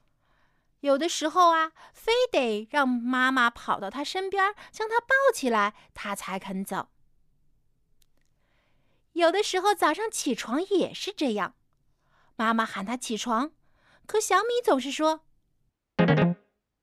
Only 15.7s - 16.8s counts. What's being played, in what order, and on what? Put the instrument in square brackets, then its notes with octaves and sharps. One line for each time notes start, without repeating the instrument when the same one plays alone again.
[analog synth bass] F3 [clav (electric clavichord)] G#3 C4
[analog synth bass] D#3 [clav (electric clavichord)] A#3 C#4
[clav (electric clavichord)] G#3 C4
[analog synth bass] F3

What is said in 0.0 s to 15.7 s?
有的时候啊，非得让妈妈跑到他身边，将他抱起来，他才肯走。有的时候早上起床也是这样，妈妈喊他起床，可小米总是说